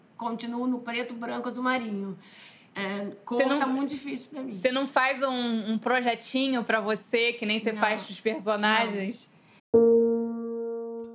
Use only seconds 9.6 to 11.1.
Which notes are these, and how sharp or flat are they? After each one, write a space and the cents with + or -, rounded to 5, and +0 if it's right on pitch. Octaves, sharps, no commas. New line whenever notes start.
A#3 -15